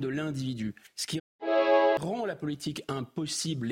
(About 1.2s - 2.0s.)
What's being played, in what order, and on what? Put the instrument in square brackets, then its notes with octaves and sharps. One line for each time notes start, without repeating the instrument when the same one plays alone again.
[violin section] E4 G#4 C#5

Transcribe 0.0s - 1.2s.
de l'individu. Ce qui